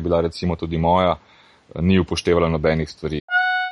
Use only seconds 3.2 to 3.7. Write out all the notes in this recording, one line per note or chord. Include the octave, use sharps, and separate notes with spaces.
F#5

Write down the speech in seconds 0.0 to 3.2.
bila recimo tudi moja, ni upoštevala nobenih stvari.